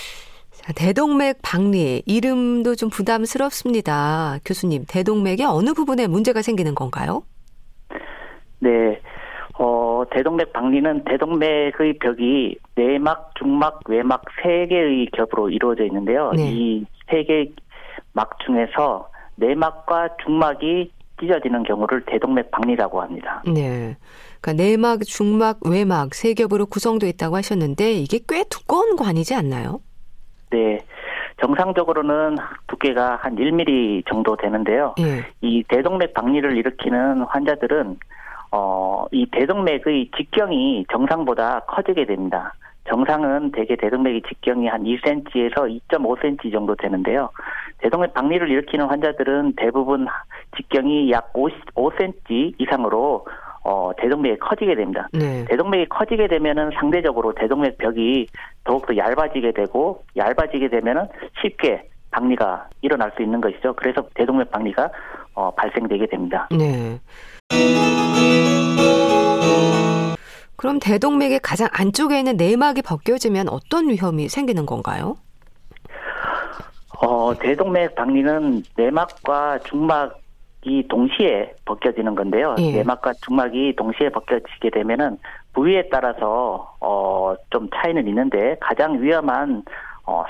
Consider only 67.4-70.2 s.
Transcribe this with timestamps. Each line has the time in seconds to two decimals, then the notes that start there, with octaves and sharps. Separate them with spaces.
67.51 E3 B3 D#4 B4
67.75 G#4
67.82 A4
67.98 G#4
68.14 E3 B3 E4 A4
68.30 B4
68.46 C#5
68.77 E3 A3 C#4 A4
69.09 G#4
69.41 E3 A3 D#4
69.72 F#4